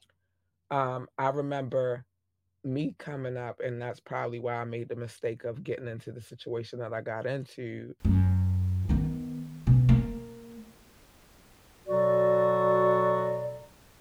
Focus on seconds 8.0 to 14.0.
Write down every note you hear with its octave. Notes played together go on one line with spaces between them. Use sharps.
F#2
D#3 B3
B2
A#3
B2 F#3 F#4 A4 D5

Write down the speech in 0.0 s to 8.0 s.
Um, I remember me coming up, and that's probably why I made the mistake of getting into the situation that I got into.